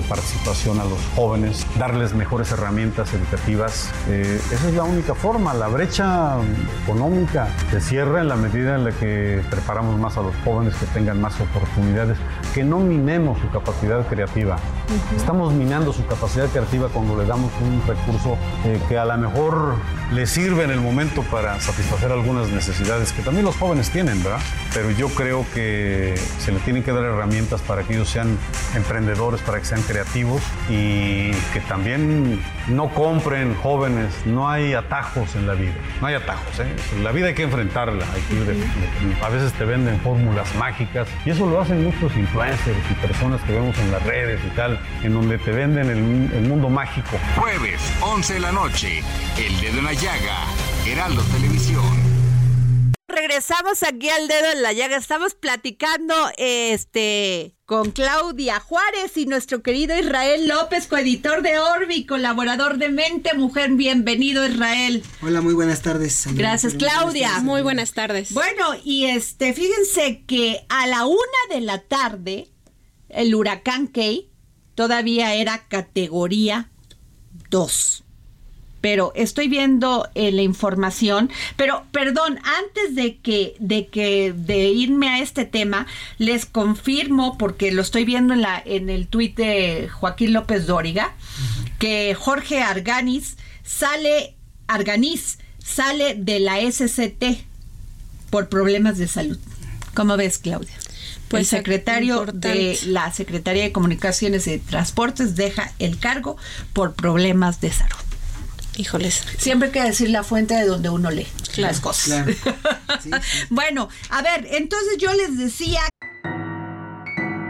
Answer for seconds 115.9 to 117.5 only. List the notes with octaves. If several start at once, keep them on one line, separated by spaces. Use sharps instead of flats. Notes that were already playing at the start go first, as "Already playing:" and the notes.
B6
G#1 G#2 E3 B3 A#6
C#7
G#1 G#2 E3 B3 B6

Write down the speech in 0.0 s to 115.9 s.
participación a los jóvenes, darles mejores herramientas educativas. Eh, esa es la única forma. La brecha económica se cierra en la medida en la que preparamos más a los jóvenes que tengan más oportunidades, que no minemos su capacidad creativa. Estamos minando su capacidad creativa cuando le damos un recurso que a lo mejor le sirve en el momento para satisfacer algunas necesidades que también los jóvenes tienen, ¿verdad? Pero yo creo que se le tienen que dar herramientas para que ellos sean emprendedores, para que sean creativos y que también no compren jóvenes. No hay atajos en la vida, no hay atajos. ¿eh? La vida hay que enfrentarla. Hay que ir a veces te venden fórmulas mágicas y eso lo hacen muchos influencers y personas que vemos en las redes y tal, en donde te venden el, el mundo mágico. Jueves, 11 de la noche, El Dedo en la Llaga, Heraldo Televisión. Regresamos aquí al dedo en la llaga. Estamos platicando este con Claudia Juárez y nuestro querido Israel López, coeditor de Orbi, colaborador de Mente Mujer. Bienvenido, Israel. Hola, muy buenas tardes. Gracias, Claudia. tardes. Muy buenas tardes. Bueno, y este, fíjense que a la una de la tarde, el huracán Kay todavía era categoría 2. Pero estoy viendo eh, la información. Pero, perdón, antes de que, de que, de irme a este tema, les confirmo, porque lo estoy viendo en la, en el tuit de Joaquín López Dóriga, que Jorge Arganis sale, Arganiz sale de la SCT por problemas de salud. ¿Cómo ves, Claudia? Pues, el secretario de la Secretaría de Comunicaciones y Transportes deja el cargo por problemas de salud. Híjoles. Siempre hay que decir la fuente de donde uno lee las cosas. bueno, a ver, entonces yo les decía